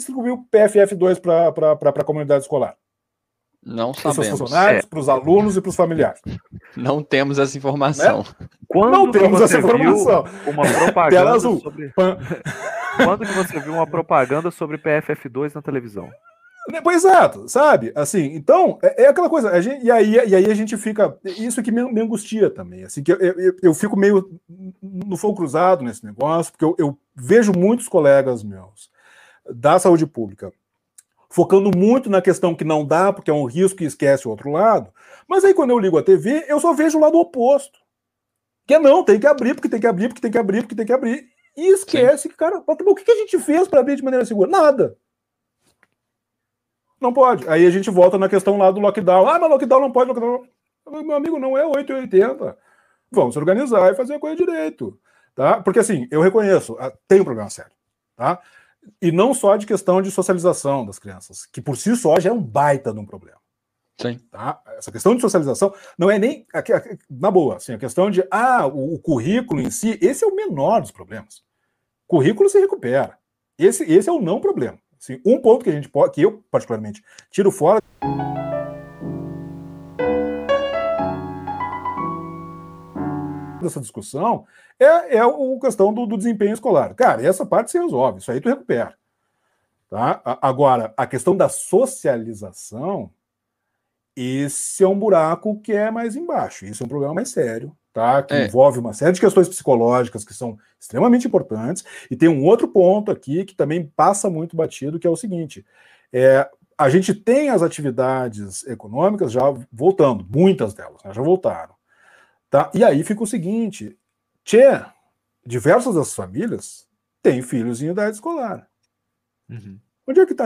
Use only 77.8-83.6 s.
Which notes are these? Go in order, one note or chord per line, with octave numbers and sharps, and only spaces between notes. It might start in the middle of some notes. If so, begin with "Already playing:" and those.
C#2 C#3 E3 G#5
F#5
E5
D5
F#2 C#3 E3
D2 D3 B4
C#5
E5
F#2 D3 G#5
G#5
B5
B5
B5
F#2 E3 C#6
F#2 D3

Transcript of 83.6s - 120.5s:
dessa discussão é, é a questão do, do, desempenho escolar. Cara, essa parte se resolve, isso aí tu recupera. Tá? Agora, a questão da socialização, esse é um buraco que é mais embaixo. Isso é um problema mais sério, tá? Que é. envolve uma série de questões psicológicas que são extremamente importantes. E tem um outro ponto aqui que também passa muito batido, que é o seguinte: é, a gente tem as atividades econômicas já voltando, muitas delas né, já voltaram. Tá? E aí fica o seguinte: tchê, diversas das famílias têm filhos em idade escolar. Uhum. Onde é que está